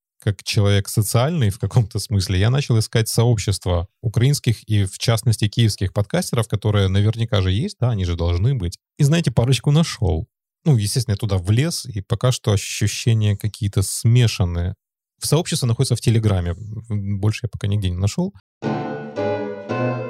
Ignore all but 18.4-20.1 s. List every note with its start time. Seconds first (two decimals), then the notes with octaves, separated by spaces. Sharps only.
18.62 D2 D3 F3 A3 C4
19.16 G#2 G#3 D4 G#4 B4
19.69 B2 B3 F4 A4 C5